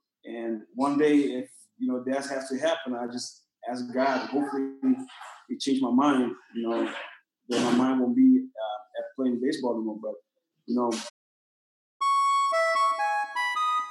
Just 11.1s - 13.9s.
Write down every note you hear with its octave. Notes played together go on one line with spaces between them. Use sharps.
C#6
E5
C#6
G#5
B5
D#6